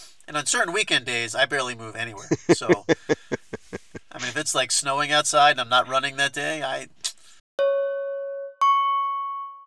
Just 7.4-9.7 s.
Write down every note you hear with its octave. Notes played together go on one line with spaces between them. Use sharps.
C#5
C#6